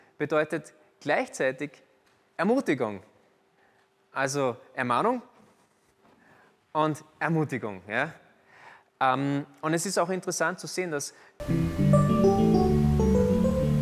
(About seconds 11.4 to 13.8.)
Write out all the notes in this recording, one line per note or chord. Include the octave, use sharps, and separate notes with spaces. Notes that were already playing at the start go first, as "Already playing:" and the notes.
Already playing: D5
C3 E3
E2
D3 G3
G2 D5
F#3 A3
A2 G4
E3 A3
D2 F#4
D3 A3
D2
D3 G3 A4
F#2 B4
F#3 A3
D2 C5
D3 F#3 A3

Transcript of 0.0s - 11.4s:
bedeutet gleichzeitig Ermutigung. Also Ermahnung und Ermutigung. Ja? Ähm, und es ist auch interessant zu sehen, dass